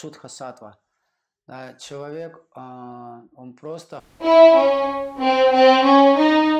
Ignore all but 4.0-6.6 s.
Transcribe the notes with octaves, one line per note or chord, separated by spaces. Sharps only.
E4
C#4
C4
C4
C#4
D#4